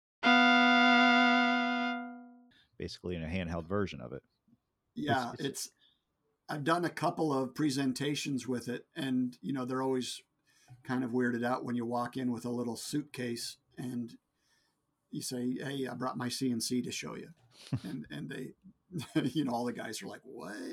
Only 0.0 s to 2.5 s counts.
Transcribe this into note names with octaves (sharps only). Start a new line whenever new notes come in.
B3 F5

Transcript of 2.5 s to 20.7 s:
basically in a handheld version of it. Yeah It's- it's, i've done a couple of presentations with it and you know they're always kind of weirded out when you walk in with a little suitcase and you say hey i brought my cnc to show you. And and they you know all the guys are like what?